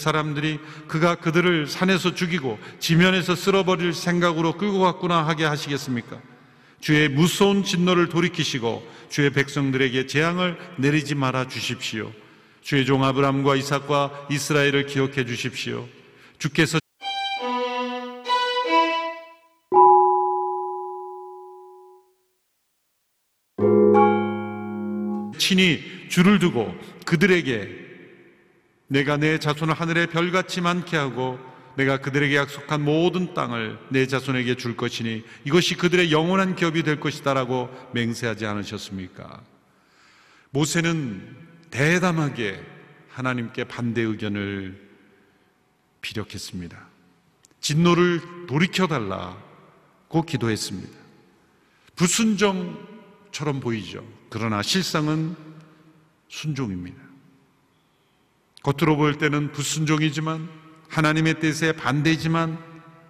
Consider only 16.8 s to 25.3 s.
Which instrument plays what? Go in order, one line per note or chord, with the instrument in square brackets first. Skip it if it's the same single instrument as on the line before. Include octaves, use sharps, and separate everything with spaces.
[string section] G5
B3
B4
E4
[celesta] F#4 G#5 B5
[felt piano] G#2 F4 [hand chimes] F#4 G#4 B4
[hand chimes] G#5 C#6 F6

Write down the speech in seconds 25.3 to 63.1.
친히 줄을 두고 그들에게 내가 내 자손을 하늘의 별같이 많게 하고 내가 그들에게 약속한 모든 땅을 내 자손에게 줄 것이니 이것이 그들의 영원한 기업이 될 것이다라고 맹세하지 않으셨습니까? 모세는 대담하게 하나님께 반대 의견을 비력했습니다. 진노를 돌이켜달라고 기도했습니다. 불순종처럼 보이죠. 그러나 실상은 순종입니다. 겉으로 볼 때는 불순종이지만 하나님의 뜻에 반대지만